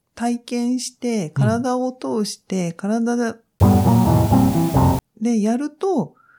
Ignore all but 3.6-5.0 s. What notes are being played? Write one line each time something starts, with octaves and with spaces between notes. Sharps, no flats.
F#2 A2 G3 B3
A#2 F#3 G#3 A#3
D#2 G#2 B2 E3
F#1 A#2 G3 C4
E3
F#1 C2 F2 C3